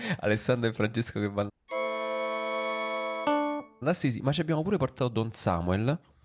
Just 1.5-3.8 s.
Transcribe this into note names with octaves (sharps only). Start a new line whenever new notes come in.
A3 E4 C5 C#6
D4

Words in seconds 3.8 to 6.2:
Ad Assisi, ma ci abbiamo pure portato Don Samuel,